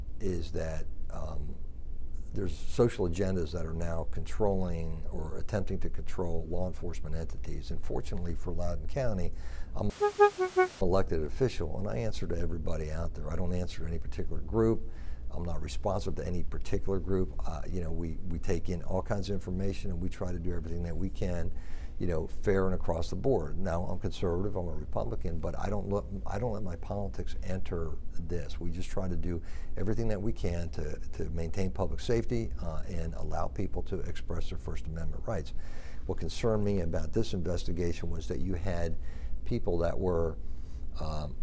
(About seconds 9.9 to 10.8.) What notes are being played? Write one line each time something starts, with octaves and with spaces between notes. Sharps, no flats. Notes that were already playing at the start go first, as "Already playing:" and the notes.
G#4
G#4
F#4
F#4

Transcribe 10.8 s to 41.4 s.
elected official and I answer to everybody out there. I don't answer to any particular group. I'm not responsive to any particular group. Uh, you know, we, we take in all kinds of information and we try to do everything that we can you know, fair and across the board. Now I'm conservative, I'm a Republican, but I don't let I don't let my politics enter this. We just try to do everything that we can to, to maintain public safety uh, and allow people to express their First Amendment rights. What concerned me about this investigation was that you had people that were um,